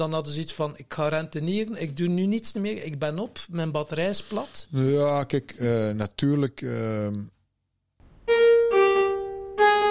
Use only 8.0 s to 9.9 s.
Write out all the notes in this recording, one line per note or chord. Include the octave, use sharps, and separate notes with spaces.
A#4
G4
G#4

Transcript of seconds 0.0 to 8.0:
Dan hadden ze iets van, ik ga rentenieren, ik doe nu niets meer, ik ben op, mijn batterij is plat. Ja, kijk, uh, natuurlijk ehm,